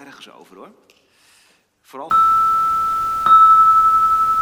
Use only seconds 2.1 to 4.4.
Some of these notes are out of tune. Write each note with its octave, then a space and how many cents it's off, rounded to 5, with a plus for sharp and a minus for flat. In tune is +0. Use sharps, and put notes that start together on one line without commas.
E6 +5
E6 -10